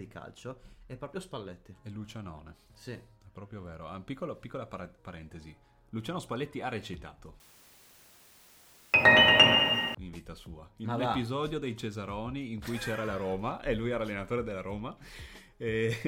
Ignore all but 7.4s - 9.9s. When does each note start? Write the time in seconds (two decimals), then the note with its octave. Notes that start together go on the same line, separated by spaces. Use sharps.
8.94 D#7
9.05 A#6
9.17 F#7
9.28 F7
9.40 F7